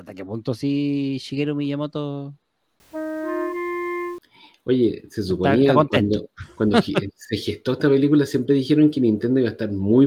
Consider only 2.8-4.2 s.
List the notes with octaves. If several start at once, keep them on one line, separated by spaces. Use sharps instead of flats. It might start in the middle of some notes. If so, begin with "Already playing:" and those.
D#4
F4
F4